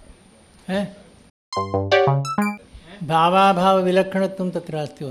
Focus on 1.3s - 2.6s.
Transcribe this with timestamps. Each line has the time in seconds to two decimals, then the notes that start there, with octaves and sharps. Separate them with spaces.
1.53 G2 C6
1.74 G2
1.91 G4 C#5 D5 F#5
2.07 C#3
2.25 E6
2.38 G#3 D7